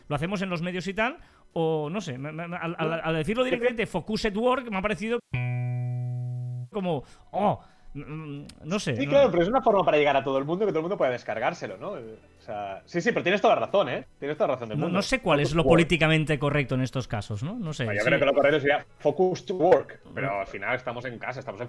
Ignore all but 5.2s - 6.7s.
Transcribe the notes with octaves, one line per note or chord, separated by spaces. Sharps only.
B2